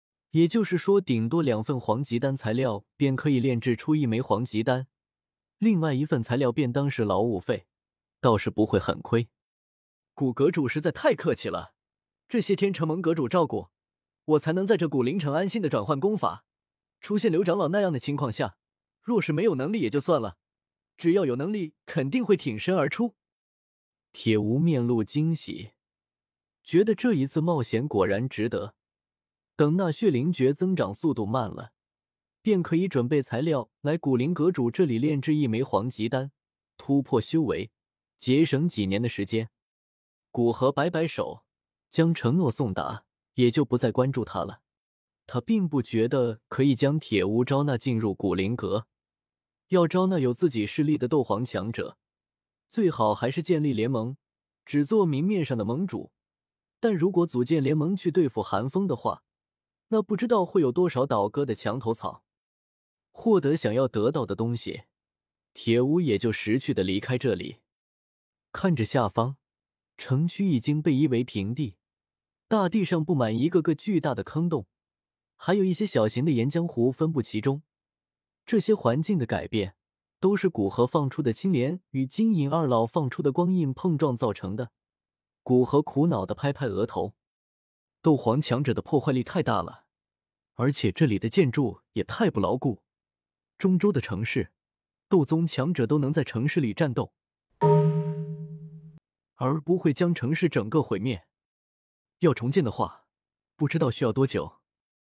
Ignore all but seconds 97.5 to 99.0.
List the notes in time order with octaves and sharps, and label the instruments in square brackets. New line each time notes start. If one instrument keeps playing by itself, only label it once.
[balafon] D#3 E3 G#4 A#5